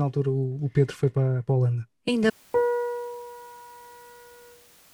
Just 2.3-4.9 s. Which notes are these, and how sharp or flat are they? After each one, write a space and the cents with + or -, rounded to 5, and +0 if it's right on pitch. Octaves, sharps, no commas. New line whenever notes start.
B4 -45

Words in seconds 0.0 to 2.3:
na altura o, o Pedro foi para, para a Holanda. Ainda